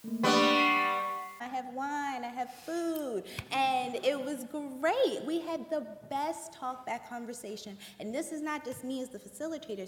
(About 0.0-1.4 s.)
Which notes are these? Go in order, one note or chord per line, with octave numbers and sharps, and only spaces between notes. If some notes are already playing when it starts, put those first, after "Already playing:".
A3 A#3
G3 B3 D4 B4 C#6
C#6 B6 C7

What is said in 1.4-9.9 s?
I have wine, I have food, and it was great. We had the best talkback conversation, and this is not just me as the facilitator